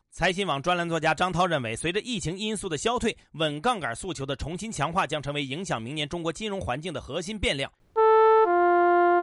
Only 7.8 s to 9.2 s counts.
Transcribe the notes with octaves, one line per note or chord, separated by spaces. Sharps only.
A4
F4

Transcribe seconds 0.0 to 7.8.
财新网专栏作家张涛认为，随着疫情因素的消退，稳杠杆诉求的重新强化将成为影响明年中国金融环境的核心变量。